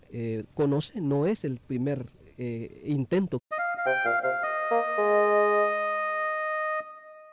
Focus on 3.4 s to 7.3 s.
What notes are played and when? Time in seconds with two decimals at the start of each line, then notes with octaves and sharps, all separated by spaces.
3.51 D#5
3.58 F5
3.78 F5
3.86 C3 G5
4.05 A#2 F5
4.23 C3 F5
4.43 D#5
4.71 A#3
4.98 G#3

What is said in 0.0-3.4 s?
eh, conoce no es el primer eh, intento